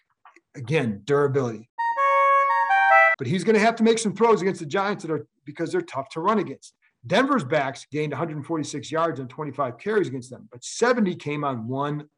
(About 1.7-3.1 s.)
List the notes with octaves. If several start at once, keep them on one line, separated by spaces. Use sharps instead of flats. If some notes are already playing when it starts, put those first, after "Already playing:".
A#5
C#5
A#5
G5
E5